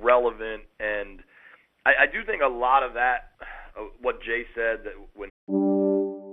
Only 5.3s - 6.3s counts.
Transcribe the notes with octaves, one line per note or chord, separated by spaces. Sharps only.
G3 D4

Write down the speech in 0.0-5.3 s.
relevant, and I, I do think a lot of that, uh, what Jay said that when